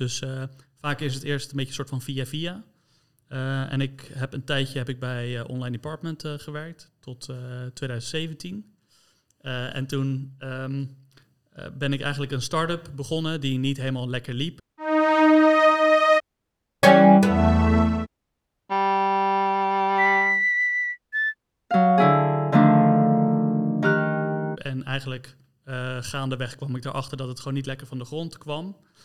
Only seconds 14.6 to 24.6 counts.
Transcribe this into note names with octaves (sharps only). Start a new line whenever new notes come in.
D#4
D#5
D#5
E3 G3 C#4
E2 A3 B3 E5
G3
B6
A6
F#3 F5
D3 E4 G#4
D3 D#3 F3 A3 D4
D#3 G4 F6 F#6